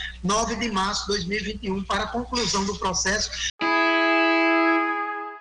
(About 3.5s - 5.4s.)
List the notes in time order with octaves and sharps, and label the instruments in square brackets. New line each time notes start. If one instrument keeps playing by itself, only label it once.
[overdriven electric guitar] E4 [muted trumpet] G#4